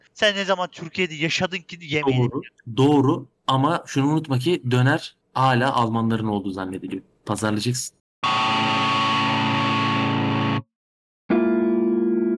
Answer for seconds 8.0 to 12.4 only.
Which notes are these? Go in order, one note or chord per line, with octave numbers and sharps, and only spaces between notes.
A2 C#3
G#3 A#3 E4 F4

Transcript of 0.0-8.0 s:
Sen ne zaman Türkiye'de yaşadın ki yemeği. Doğru. Doğru. Ama şunu unutma ki döner hala Almanların olduğu zannediliyor. Pazarlayacaksın.